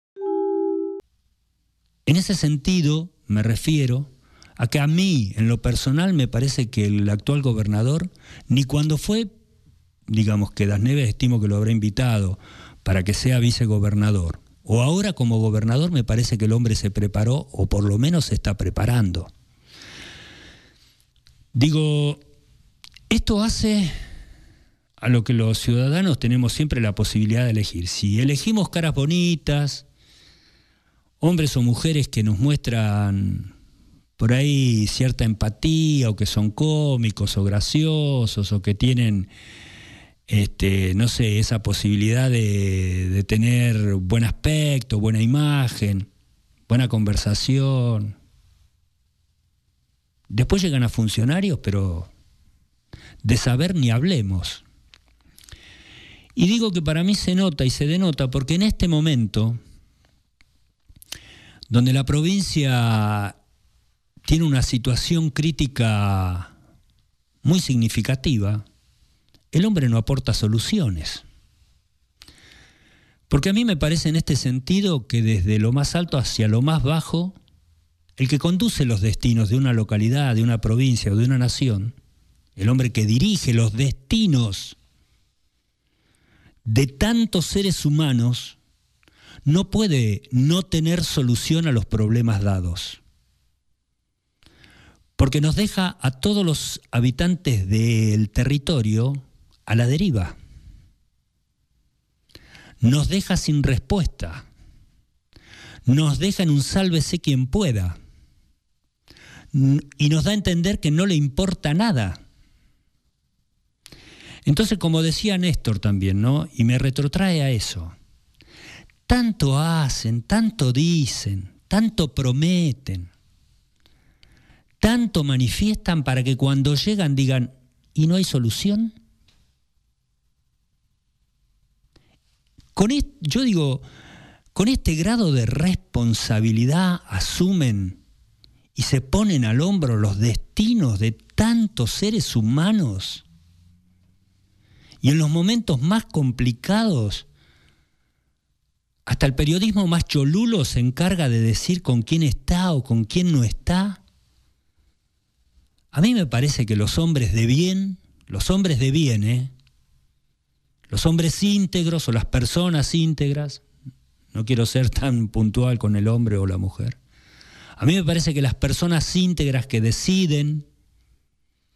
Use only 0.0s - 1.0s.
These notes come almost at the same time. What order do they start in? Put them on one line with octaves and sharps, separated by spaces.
G4 G#5 E4